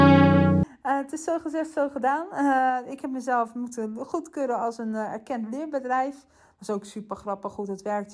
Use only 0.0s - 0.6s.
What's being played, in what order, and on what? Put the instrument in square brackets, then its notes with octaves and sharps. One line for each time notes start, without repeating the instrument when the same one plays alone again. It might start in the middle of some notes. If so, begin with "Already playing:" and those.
Already playing: [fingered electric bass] F#2 D#3 F#3 [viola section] C#4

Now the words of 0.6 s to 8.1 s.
Het is zo gezegd, zo gedaan. ik heb mezelf moeten goedkeuren als een erkend leerbedrijf. Dat is ook super grappig hoe dat werkt.